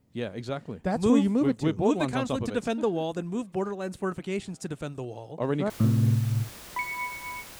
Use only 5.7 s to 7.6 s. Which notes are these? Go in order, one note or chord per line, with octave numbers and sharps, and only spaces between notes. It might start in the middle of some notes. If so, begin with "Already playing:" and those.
A2 C3
B5 C#7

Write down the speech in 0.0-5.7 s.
yeah, exactly. That's Move where you move with- it to. with Move the Borderlands on top conflict to defend the wall, then move Borderlands fortifications to defend the wall, or any Right.